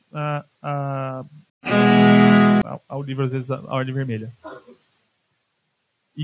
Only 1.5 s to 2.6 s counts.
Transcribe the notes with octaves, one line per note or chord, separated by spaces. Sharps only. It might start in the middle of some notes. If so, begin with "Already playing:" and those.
B2 E3 G#3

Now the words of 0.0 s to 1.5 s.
a, a,